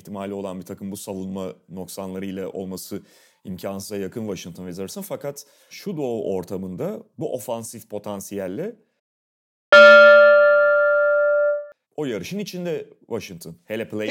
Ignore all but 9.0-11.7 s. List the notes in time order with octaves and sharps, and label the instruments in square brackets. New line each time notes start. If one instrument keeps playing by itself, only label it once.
[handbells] D5 F6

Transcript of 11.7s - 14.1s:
o yarışın içinde Washington. Hele play